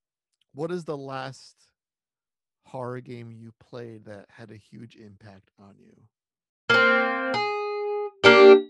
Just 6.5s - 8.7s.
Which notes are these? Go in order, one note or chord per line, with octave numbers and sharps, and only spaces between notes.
A#3 C4
G#4
A#3 D4 G4